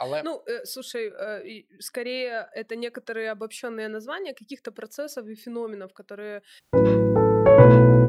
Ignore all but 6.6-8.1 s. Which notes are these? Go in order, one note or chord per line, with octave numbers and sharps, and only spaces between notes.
A1 A2 F#3 C#4 E4 B4
A4
C#5
B1 B2 A3 E4 B4